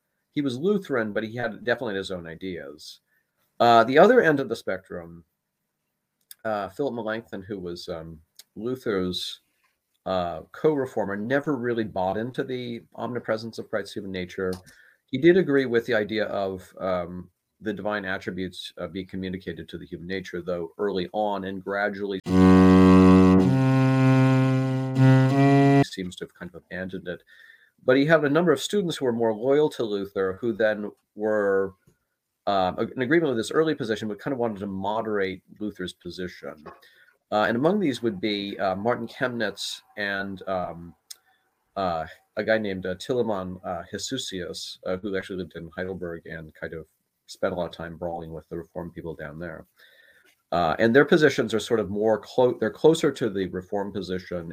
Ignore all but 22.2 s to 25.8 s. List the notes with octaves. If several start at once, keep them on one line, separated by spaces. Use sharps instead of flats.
F#2
C3
C3
C#3